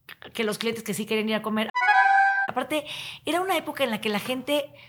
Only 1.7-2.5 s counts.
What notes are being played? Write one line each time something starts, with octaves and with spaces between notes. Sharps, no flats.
B5
F#5
G#5
G5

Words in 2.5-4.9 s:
Aparte, era una época en la que la gente